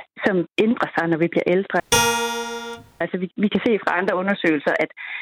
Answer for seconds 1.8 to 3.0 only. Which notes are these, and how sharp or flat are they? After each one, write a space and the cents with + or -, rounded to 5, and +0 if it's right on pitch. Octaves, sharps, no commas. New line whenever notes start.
A#3 -5 A#4 +20 G#5 +0